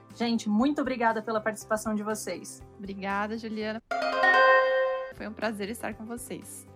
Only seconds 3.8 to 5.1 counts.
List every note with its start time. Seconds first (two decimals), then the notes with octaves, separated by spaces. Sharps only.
3.91 F5
4.02 D#5
4.12 C5
4.23 F#4
4.34 C5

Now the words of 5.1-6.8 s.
Foi um prazer estar com vocês.